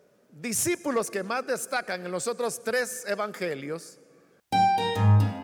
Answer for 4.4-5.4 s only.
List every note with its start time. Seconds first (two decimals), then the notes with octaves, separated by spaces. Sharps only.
4.52 G5
4.78 A#4
4.95 G#2
5.20 F2